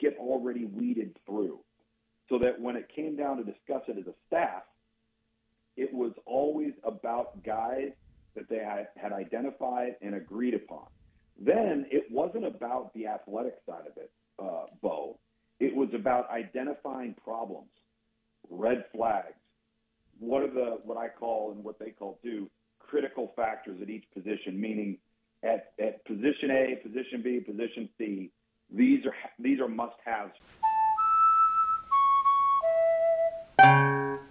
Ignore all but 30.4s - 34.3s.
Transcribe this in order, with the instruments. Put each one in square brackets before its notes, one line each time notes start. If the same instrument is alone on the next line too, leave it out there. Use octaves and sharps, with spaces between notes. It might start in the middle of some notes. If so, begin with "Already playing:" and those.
[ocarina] A5
E6
C#6
C#6
E5
[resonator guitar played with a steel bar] C#3 G5